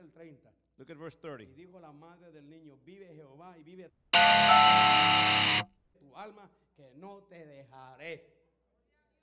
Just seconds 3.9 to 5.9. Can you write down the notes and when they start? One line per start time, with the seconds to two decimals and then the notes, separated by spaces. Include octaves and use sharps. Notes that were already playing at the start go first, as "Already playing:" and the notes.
4.14 G#2 F3 F5 A5 F#6
4.49 F#5 A5 E6